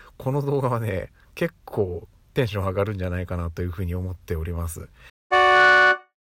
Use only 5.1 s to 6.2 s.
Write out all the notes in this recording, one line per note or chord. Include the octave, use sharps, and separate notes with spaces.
F#4 D5 F#5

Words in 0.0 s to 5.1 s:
この動画はね結構テンション上がるんじゃないかなというふうに思っております。